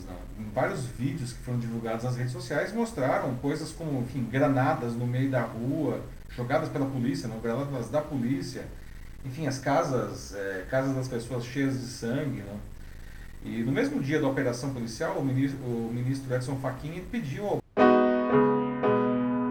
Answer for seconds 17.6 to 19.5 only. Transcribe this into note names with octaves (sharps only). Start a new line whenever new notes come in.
G#3 B3 D#4 F#4
C#3 G#3 B3
B2 G#3 B3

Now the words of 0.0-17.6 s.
Não. Em vários vídeos que foram divulgados nas redes sociais mostraram coisas como enfim, granadas no meio da rua, jogadas pela polícia, não, granadas da polícia, enfim, as casas, é, casas das pessoas cheias de sangue. Não. E no mesmo dia da operação policial, o ministro, o ministro Edson Fachin pediu ao